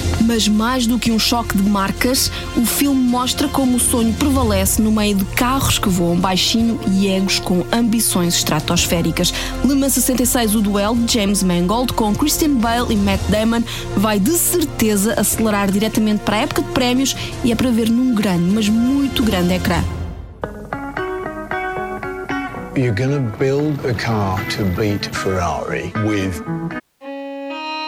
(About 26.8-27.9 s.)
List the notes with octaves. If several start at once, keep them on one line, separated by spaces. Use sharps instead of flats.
C#4
D#4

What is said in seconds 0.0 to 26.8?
Mas mais do que um choque de marcas, o filme mostra como o sonho prevalece no meio de carros que voam baixinho e egos com ambições estratosféricas. Le Mans 66, o duelo de James Mangold com Christian Bale e Matt Damon vai de certeza acelerar diretamente para a época de prémios e é para ver num grande, mas muito grande ecrã. You're gonna build a car to beat Ferrari with